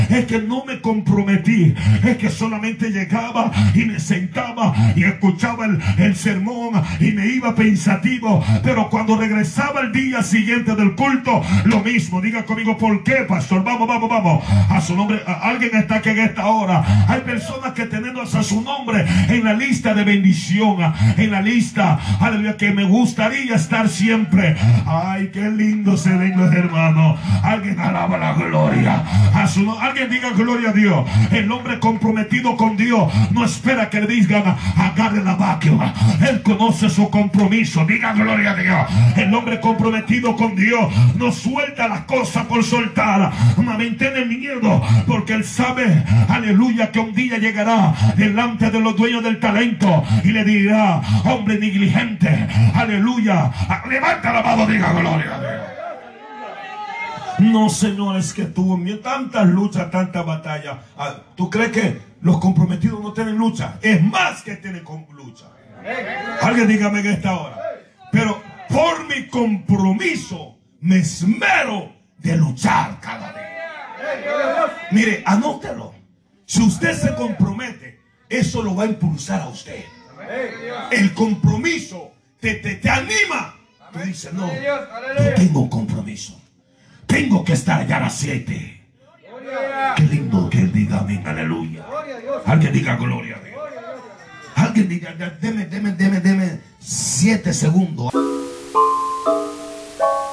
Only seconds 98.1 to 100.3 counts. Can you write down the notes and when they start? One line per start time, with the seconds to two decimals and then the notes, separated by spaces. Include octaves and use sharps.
98.13 C#4 F4 G#4 B4 D#6 E6
98.75 A4 A5 C6 D6
99.26 D4 G#4 A#4 E5 D#6 E6
100.00 C#5 D#5 E5 G5 G#5 C#6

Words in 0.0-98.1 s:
Es que no me comprometí. Es que solamente llegaba y me sentaba y escuchaba el, el sermón y me iba pensativo. Pero cuando regresaba el día siguiente del culto, lo mismo. Diga conmigo, ¿por qué, pastor? Vamos, vamos, vamos. A su nombre, alguien está aquí en esta hora. Hay personas que teniendo a su nombre en la lista de bendición, en la lista, aleluya, que me gustaría estar siempre. Ay, qué lindo se lindo Alguien alaba la gloria. Alguien diga gloria a Dios. El hombre comprometido con Dios no espera que le digan agarre la máquina. Él conoce su compromiso. Diga gloria a Dios. El hombre comprometido con Dios no suelta las cosas por soltar. Mantiene miedo porque él sabe, aleluya, que un día llegará delante de los dueños del talento y le dirá, hombre negligente, aleluya, levanta la mano, diga gloria a Dios. No, señores, que tuvo tantas luchas, tantas batallas. Ah, ¿Tú crees que los comprometidos no tienen lucha? Es más que tienen lucha. Alguien dígame en esta hora. Pero por mi compromiso me esmero de luchar cada día. Mire, anótelo. Si usted se compromete, eso lo va a impulsar a usted. El compromiso te, te, anima. Tú dices, no, yo tengo un compromiso. Tengo que estar allá a las 7. Qué lindo que él diga amén, aleluya. Alguien diga gloria a Dios. Alguien diga, deme, deme, deme, deme siete segundos.